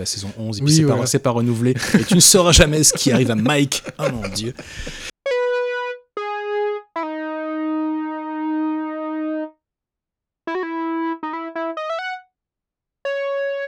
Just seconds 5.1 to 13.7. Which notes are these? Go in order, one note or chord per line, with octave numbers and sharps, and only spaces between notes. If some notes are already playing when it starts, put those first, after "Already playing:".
C#5
B4
G#4
E4
D#4
E4
F#4
E4
D#4
E4
E4
D#5
E5
F#5
C#5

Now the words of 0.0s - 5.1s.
à saison 11 et puis c'est, pas, pas renouvelé, et tu ne sauras jamais ce qui arrive à Mike, oh mon dieu.